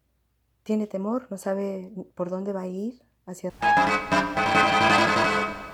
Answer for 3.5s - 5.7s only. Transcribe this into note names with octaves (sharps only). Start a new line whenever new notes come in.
G#2 G#5
F#2
G2
F#2
G2 G5
G#2
G2
G#2
G2
G#2
G2
G#2
G2
G#2
G2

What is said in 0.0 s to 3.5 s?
tiene temor, no sabe por dónde va a ir, hacia